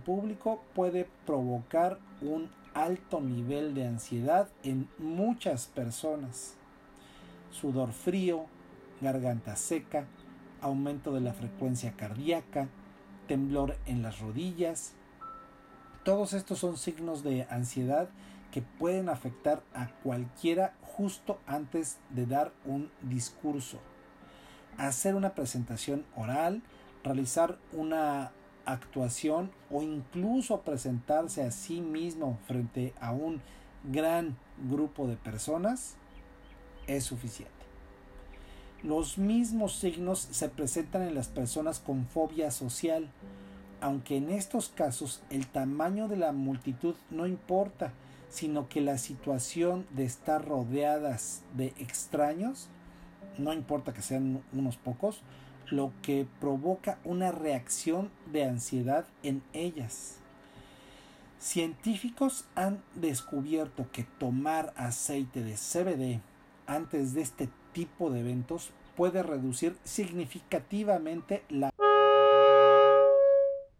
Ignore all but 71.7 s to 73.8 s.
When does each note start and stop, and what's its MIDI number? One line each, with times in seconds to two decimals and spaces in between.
71.81 73.19 68
71.81 73.63 73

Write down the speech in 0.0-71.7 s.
público puede provocar un alto nivel de ansiedad en muchas personas. Sudor frío, garganta seca, aumento de la frecuencia cardíaca, temblor en las rodillas. Todos estos son signos de ansiedad que pueden afectar a cualquiera justo antes de dar un discurso. Hacer una presentación oral, realizar una actuación o incluso presentarse a sí mismo frente a un gran grupo de personas es suficiente. Los mismos signos se presentan en las personas con fobia social, aunque en estos casos el tamaño de la multitud no importa, sino que la situación de estar rodeadas de extraños, no importa que sean unos pocos, lo que provoca una reacción de ansiedad en ellas. Científicos han descubierto que tomar aceite de CBD antes de este tipo de eventos puede reducir significativamente la